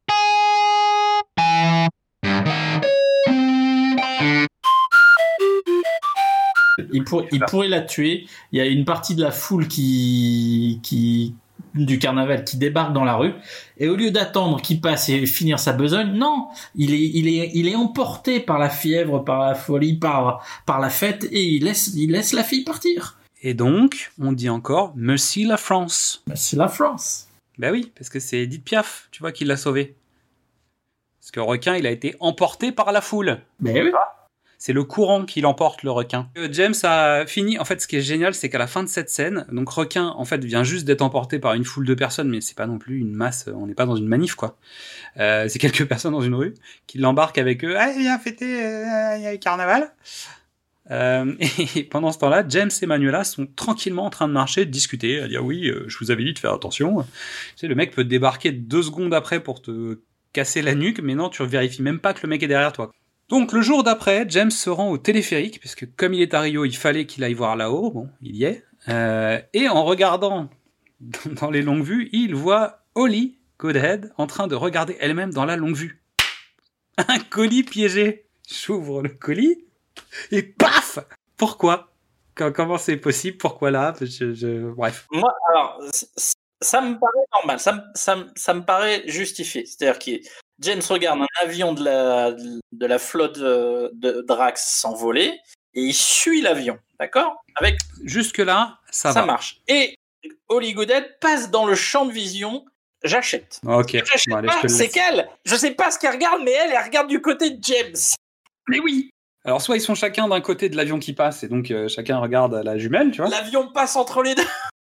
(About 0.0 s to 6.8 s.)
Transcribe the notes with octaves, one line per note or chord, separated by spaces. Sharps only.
G#4
E3 G#5
G2
D#3 F#5
C#5
C4
G5 C6
D3
C6
F6
E5
G4
F4
E5
D6
G5
F6